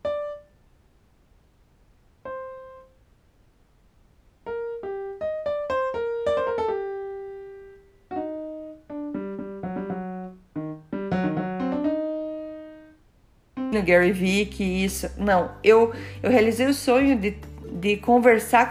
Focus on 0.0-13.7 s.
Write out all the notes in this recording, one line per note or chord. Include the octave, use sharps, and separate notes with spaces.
D5
C5
A#4
G4
D#5
D5
C5
A#4
D5
C5
A#4
A4
G4
F#4
D#4
D4
G3
G3
F#3
G3
F#3
D#3
G3
F#3
D#3
F#3
C4
D4
D#4
C4